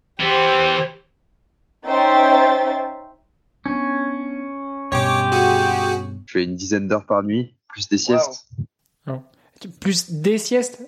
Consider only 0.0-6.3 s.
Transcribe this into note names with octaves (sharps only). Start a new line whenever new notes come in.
E3 B3 G4 C5
C#4 D#4 C5 E5 G5 A6
B3 C#4 D4
G2 B2 G#3 G4 C#5 D6
F#4 G#4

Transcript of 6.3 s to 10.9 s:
fais une dizaine d'heures par nuit, plus des siestes. Wow. Plus des siestes?